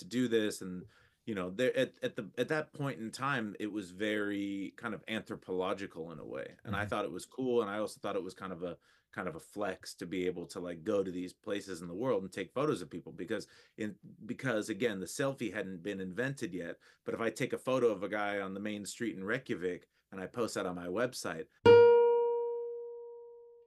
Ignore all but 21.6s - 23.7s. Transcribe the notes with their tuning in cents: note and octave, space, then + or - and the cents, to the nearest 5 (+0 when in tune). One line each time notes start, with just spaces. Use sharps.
A#4 +25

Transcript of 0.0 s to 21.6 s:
do this. And you know there at, at the at that point in time it was very kind of anthropological in a way. And i Mhm. thought it was cool. And i also thought it was kind of a kind of a flex to be able to like go to these places in the world and take photos of people because in because again the selfie hadn't been invented yet but if I take a photo of a guy on the main street in Reykjavik and I post that on my website,